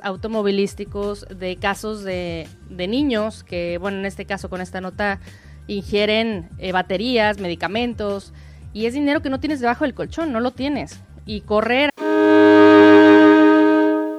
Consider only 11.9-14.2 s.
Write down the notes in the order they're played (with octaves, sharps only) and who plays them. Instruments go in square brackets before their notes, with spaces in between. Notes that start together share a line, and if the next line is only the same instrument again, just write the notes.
[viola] D#4 G#4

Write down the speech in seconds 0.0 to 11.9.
automovilísticos de casos de, niños que, bueno, en este caso con esta nota, ingieren eh, baterías, medicamentos, y es dinero que no tienes debajo del colchón, no lo tienes y correr